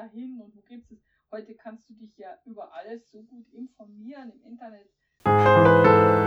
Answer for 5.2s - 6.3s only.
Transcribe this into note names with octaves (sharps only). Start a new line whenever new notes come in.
G#2 G#4
C5
E3
B4
G#2 A4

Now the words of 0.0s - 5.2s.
hin und wo gibt es. Heute kannst du dich ja über alles so gut informieren im Internet,